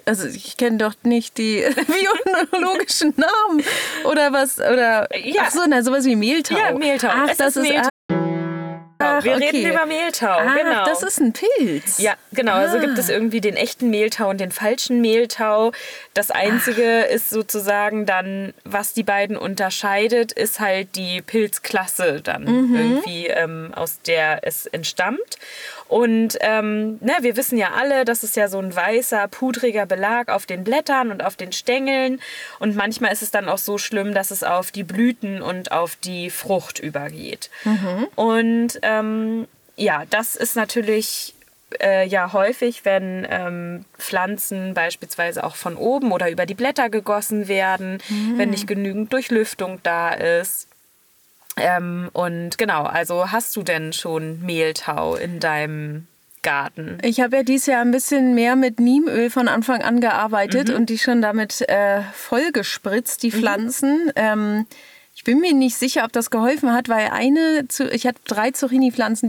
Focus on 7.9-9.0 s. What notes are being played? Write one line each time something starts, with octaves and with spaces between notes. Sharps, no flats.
E3 F#3